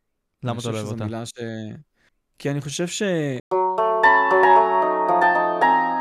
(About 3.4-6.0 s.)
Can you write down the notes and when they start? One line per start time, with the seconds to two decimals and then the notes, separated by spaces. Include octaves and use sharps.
3.51 F#3
3.78 A3
4.03 C#4 A5 B5
4.31 F#3
4.43 G#5 A#5
4.56 A3
4.82 D#4
5.08 F3
5.21 G5 A5
5.35 D#4
5.61 C4 G#5 A#5